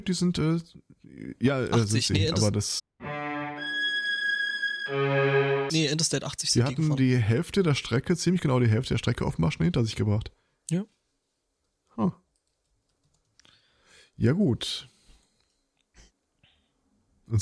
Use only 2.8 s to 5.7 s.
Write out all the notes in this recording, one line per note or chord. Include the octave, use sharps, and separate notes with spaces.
D3
G#6
C#3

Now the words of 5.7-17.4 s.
nee, Interstate 80 sie sind die hatten gefahren. die Hälfte der Strecke, ziemlich genau die Hälfte der Strecke offenbar schon hinter sich gebracht. Ja. Huh. Ja gut. Und